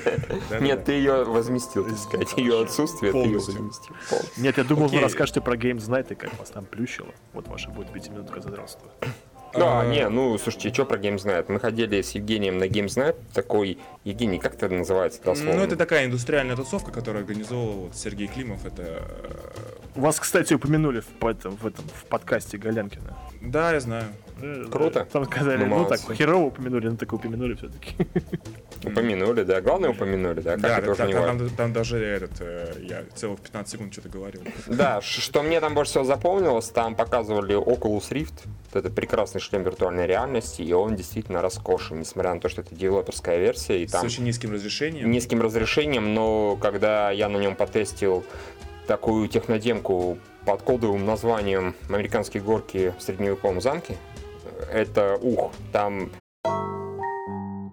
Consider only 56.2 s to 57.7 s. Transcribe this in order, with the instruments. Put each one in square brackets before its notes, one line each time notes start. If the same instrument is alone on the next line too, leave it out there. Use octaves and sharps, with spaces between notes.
[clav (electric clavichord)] G1 A3 A4 [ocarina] G4 [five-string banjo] E5 [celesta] A#5 C#6
[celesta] G5 A#5 A#6
[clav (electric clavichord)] G2 G#5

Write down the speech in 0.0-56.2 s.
да. Нет, ты ее возместил, так сказать. Ее отсутствие ты ее Полностью. возместил. Нет, я думал, вы расскажете про Games Night и как вас там плющило. Вот ваша будет 5 минутка задротства. Да, А, не, ну, слушайте, что про Games Night? Мы ходили с Евгением на Games Night, такой, Евгений, как это называется дословно? Ну, это такая индустриальная тусовка, которую организовал вот Сергей Климов. Это... э, Вас, кстати, упомянули в, этом, в, этом, в подкасте Галенкина. Да, я знаю. Э, Круто. Там сказали, Ну, ну, так, херово упомянули, но так упомянули все-таки. Упомянули, да. Главное, упомянули, да. Как Да, это да, уже там, не там- важно. там- там даже этот, э, я целых 15 секунд что-то говорил. Да, что мне там больше всего запомнилось, там показывали Oculus Rift, это прекрасный шлем виртуальной реальности, и он действительно роскошен, несмотря на то, что это девелоперская версия, и С там очень низким разрешением. низким разрешением, но когда я на нем потестил такую технодемку под кодовым названием «Американские горки в средневековом замке», это ух, там